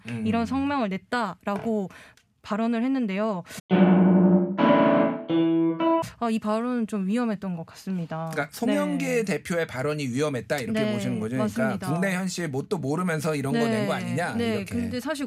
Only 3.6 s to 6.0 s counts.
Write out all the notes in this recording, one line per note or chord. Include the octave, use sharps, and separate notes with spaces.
G2 F3 F#3
E2 D3 A3 C#4 E4
E3
E4